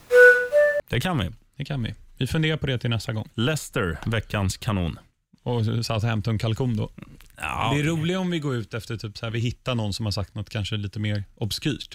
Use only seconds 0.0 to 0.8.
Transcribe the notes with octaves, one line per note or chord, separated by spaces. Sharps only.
B4
D5